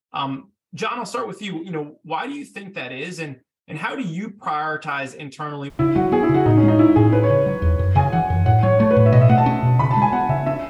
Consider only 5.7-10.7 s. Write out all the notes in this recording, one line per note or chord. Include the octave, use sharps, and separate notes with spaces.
C#3 E4
F#3 F#4
B3 G#4
E4
C#3
F#4
A2 D#4
C#4
G#3
D#4
C#4 E4
A2 G#4
C#4 B4
C#5
C#3
F#3
E2
F#2
C#3 G#5
E3 F#5
F#2
A2 F#5
F#3 C#5
A3 C#5
B4
A2
E5
B2 D#5
E5
A3 F#5
A5
C#4
B2
C#3 B5
A5
G#3
G#5
B3 F#5
C#3 E5
C#4 E5